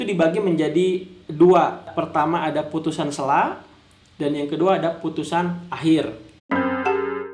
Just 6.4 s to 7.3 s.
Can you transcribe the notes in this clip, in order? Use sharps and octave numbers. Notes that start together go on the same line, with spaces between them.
F#2 C4 C#4 G6
G4 G#4 F#5 A5